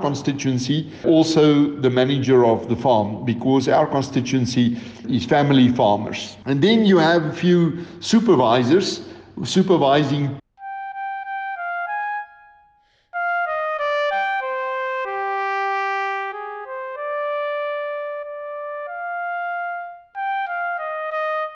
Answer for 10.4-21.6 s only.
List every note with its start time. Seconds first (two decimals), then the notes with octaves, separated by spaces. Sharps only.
10.60 G5
10.93 G5
11.25 G5
11.57 F5
11.88 G#5
13.15 F5
13.47 D#5
13.79 D5
14.12 G5
14.42 C5
15.06 G4
16.33 G#4
16.66 C5
16.97 D5
18.25 D5
18.88 F5
20.16 G5
20.48 F5
20.79 D#5
21.12 D#5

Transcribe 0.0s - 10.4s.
constituency also the manager of the farm because our constituency is family farmers. And then you have a few supervisors supervising